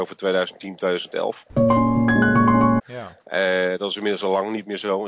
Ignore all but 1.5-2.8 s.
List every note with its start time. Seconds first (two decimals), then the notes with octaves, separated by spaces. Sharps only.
1.56 A#2 C#5
1.70 C6
1.76 C#4
1.96 A#2
2.08 G#6
2.15 G#3
2.22 F#6
2.35 A#2 C#6
2.48 C6
2.54 C#4
2.61 C#6